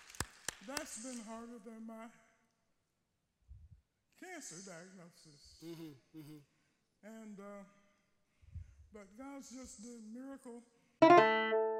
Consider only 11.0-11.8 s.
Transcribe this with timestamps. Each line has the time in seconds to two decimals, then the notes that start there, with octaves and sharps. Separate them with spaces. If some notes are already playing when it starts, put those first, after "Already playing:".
11.02 E4
11.10 F4
11.17 A3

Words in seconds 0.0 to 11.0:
That's been harder than my cancer diagnosis. And, uh, but God's just did miracle